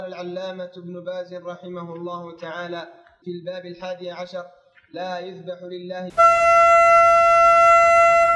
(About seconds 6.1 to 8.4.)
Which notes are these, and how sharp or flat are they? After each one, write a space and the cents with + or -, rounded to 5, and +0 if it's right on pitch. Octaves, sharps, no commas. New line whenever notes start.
E5 +45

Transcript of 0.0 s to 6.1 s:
العلامة ابن باز رحمه الله تعالى في الباب الحادي عشر لا يذبح لله